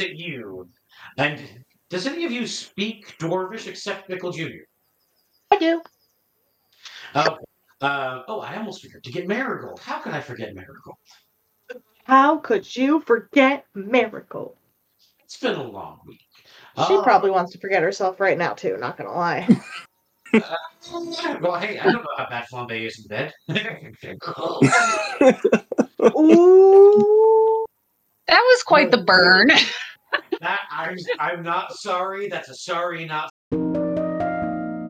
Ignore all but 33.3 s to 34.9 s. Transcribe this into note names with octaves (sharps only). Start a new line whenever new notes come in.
F3 C4 D#4 A#4
D5
D#5
F5
F3 A#3 D#4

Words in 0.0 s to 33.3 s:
at you. And does any of you speak Dwarvish except Bickle Jr.? I do. Oh, uh, oh, I almost forgot to get Marigold. How could I forget Marigold? How could you forget Miracle? It's been a long week. She Uh, probably wants to forget herself right now too. Not gonna lie. Well, hey, I don't know how bad flambe is in bed. Ooh. That was quite the burn. That I'm I'm not sorry. That's a sorry, not